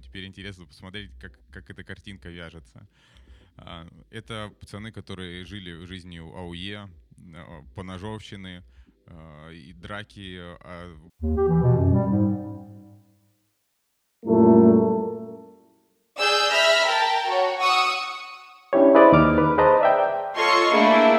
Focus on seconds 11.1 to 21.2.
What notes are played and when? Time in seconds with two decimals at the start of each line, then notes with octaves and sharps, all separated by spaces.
11.22 D#2
11.37 G4
11.48 E3
11.63 B2
11.78 F#2
11.92 G3
12.10 G#2
14.26 F#2 A#2 G3 A3 E4 A#4
16.19 G#4 D5 E6 G6
16.51 E5 B5 E6 F6 A#6 B6
16.84 A#4 G5 A5
17.28 F#4 C#5
17.61 F#5 C#6 D#6 E6
18.73 C#4 D4 E4 G4 C#5
18.95 E4 G#4 B4 C5 D5 D#5
19.12 D#2 D#4 D6 F6
19.38 B4
19.58 G#4 B4 C5 D#5 A5 A#5
19.81 D5 E5 G5
20.36 F4 A4 C#5 D#5 C6 C#6
20.72 A3 A#3 D4 E4 G#4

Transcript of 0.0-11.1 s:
теперь интересно посмотреть, как, как эта картинка вяжется. А, это пацаны, которые жили жизнью АУЕ, а, поножовщины, а, и драки,